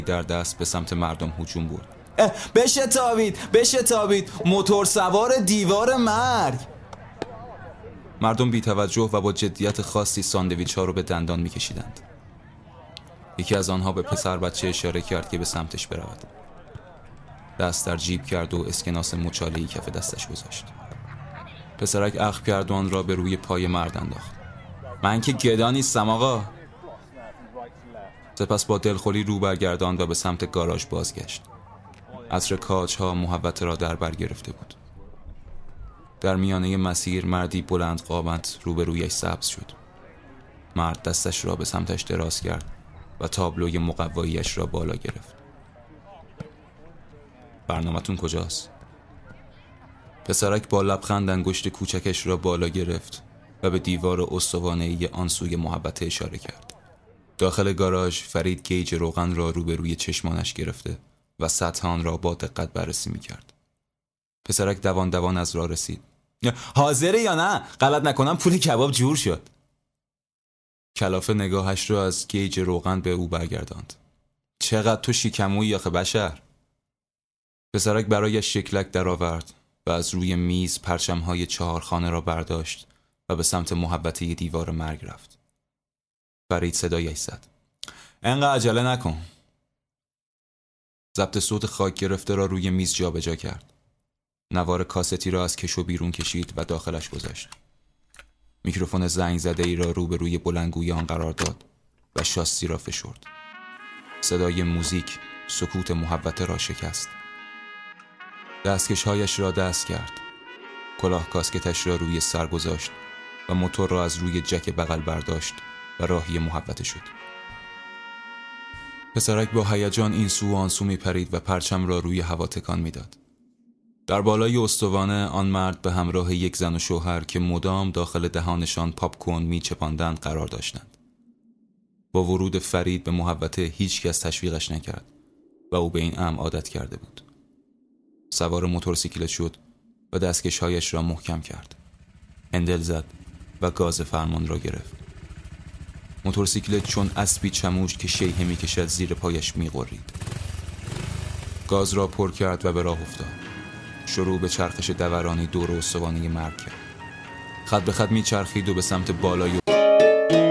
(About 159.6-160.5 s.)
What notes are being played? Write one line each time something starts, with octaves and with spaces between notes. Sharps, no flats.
G#3 C#4 D5 D#5
A4 A5
E3 D#5